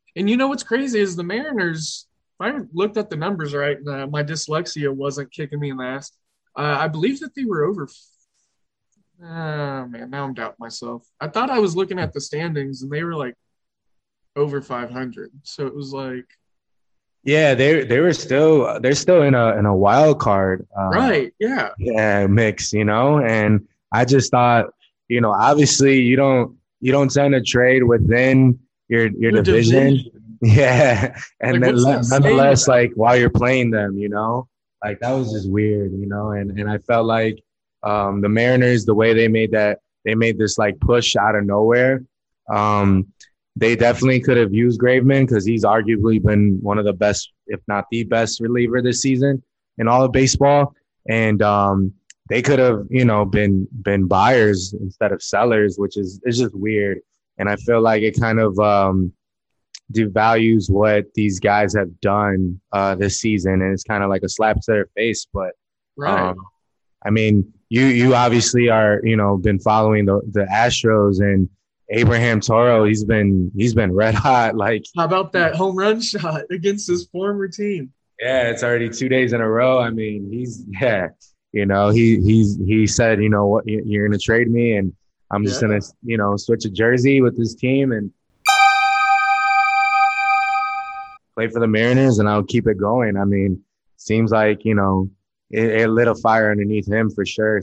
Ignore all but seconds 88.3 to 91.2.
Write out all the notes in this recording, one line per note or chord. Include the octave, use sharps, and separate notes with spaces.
G5 D#6 D7